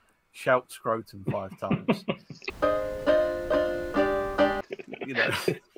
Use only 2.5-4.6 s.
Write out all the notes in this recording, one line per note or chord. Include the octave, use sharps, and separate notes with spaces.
D4 G#4 C5 D#5
D4 F4 C5 D#5
D4 F4 C5 D#5
G#3 D4 G4 D5
G#3 D4 G4 D5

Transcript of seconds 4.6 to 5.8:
you know,